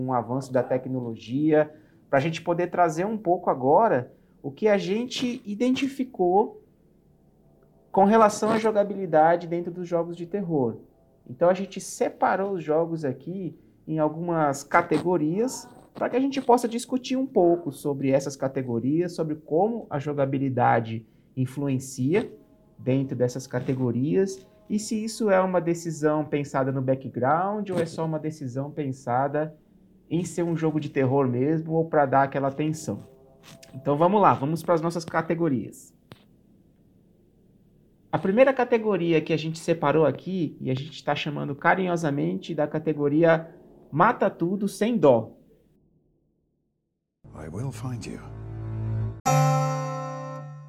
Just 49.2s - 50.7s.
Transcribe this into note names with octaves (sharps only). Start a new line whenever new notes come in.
D3 C4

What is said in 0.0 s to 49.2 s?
o avanço da tecnologia, para a gente poder trazer um pouco agora o que a gente identificou com relação à jogabilidade dentro dos jogos de terror. Então a gente separou os jogos aqui em algumas categorias para que a gente possa discutir um pouco sobre essas categorias, sobre como a jogabilidade influencia dentro dessas categorias e se isso é uma decisão pensada no background ou é só uma decisão pensada em ser um jogo de terror mesmo ou para dar aquela tensão. Então vamos lá, vamos para as nossas categorias. A primeira categoria que a gente separou aqui, e a gente está chamando carinhosamente da categoria Mata Tudo Sem Dó. I will find you.